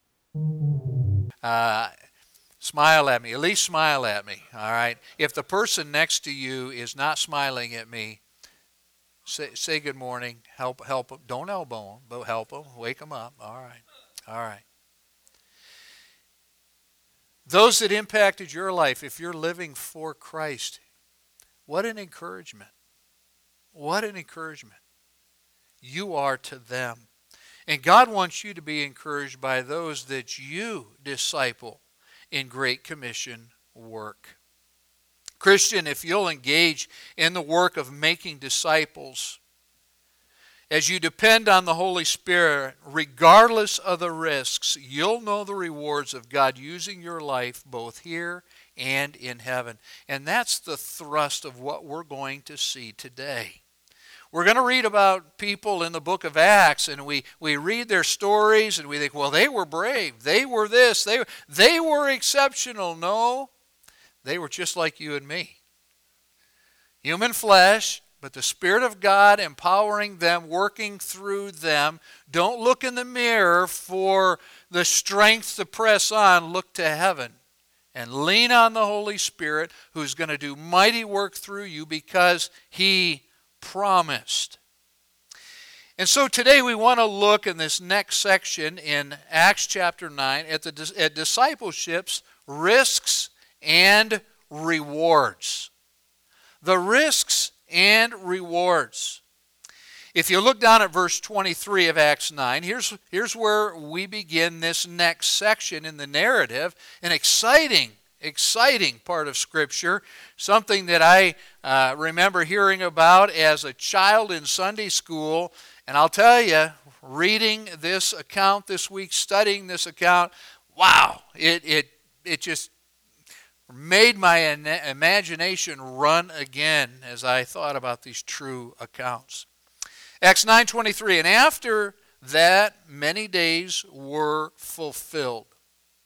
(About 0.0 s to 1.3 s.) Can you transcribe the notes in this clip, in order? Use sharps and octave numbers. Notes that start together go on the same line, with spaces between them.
D#3
D3
C3
B2
G2